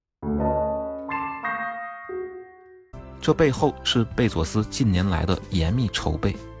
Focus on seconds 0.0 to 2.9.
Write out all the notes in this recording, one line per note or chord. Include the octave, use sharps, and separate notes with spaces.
D2
C#4 A4 B4 C#5 D#5 A5
A5 C6 D6 A6 C7 E7
F5 C#6 D#6 G6 A#6 C7
F#4